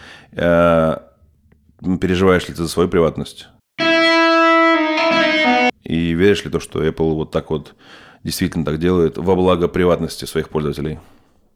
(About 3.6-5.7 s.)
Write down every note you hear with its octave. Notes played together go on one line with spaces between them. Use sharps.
E4
D#4
E4
E4
D#4
B3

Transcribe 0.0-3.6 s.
Э, переживаешь ли ты за свою приватность?